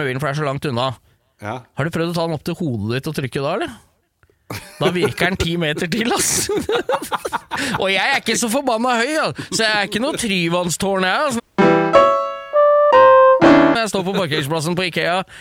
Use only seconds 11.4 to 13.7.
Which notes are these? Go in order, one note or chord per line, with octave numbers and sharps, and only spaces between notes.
E3 G3
C#5 E5
D5
C5 A#5
D#2 C#4 D4 E4